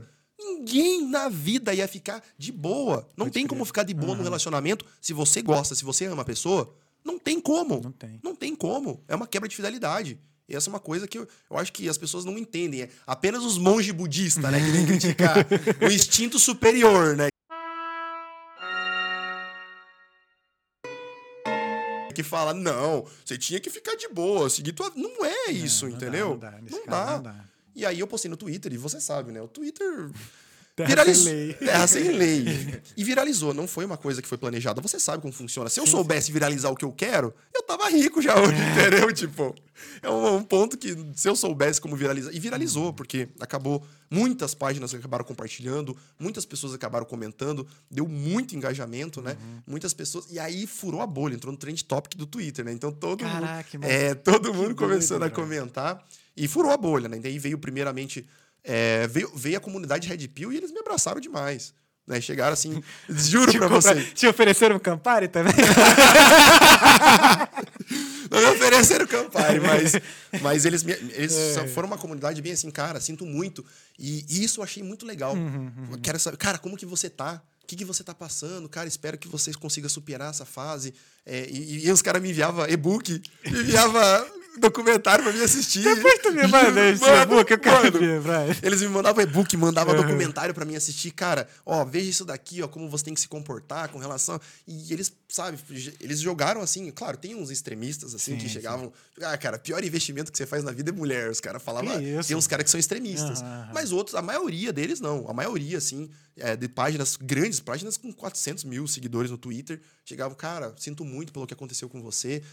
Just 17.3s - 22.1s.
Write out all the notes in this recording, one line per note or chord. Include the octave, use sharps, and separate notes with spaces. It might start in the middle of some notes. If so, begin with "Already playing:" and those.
E4
F#3 F6 A#6
B4
A3 A#4 C5 D#5 A5